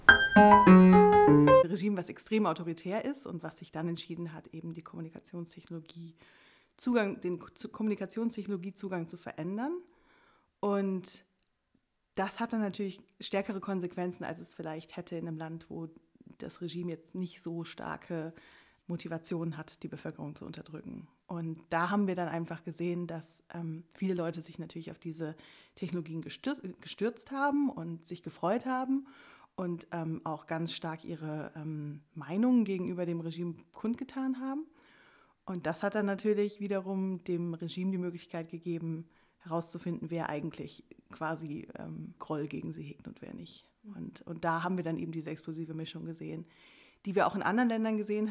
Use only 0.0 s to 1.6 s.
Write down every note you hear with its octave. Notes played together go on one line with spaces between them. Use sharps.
G6
G#3
B5
F#3
G#4
G#4
D3
C5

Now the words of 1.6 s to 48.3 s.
Regime, was extrem autoritär ist und was sich dann entschieden hat, eben die Kommunikationstechnologie äh, Zugang, den Kommunikationstechnologiezugang zu verändern. Und das hat dann natürlich stärkere Konsequenzen, als es vielleicht hätte in einem Land, wo das Regime jetzt nicht so starke Motivation hat, die Bevölkerung zu unterdrücken. Und da haben wir dann einfach gesehen, dass ähm, viele Leute sich natürlich auf diese Technologien gestürzt, gestürzt haben und sich gefreut haben und ähm, auch ganz stark ihre ähm, Meinungen gegenüber dem Regime kundgetan haben. Und das hat dann natürlich wiederum dem Regime die Möglichkeit gegeben, herauszufinden, wer eigentlich quasi ähm, Groll gegen sie hegt und wer nicht. Und, und da haben wir dann eben diese explosive Mischung gesehen, die wir auch in anderen Ländern gesehen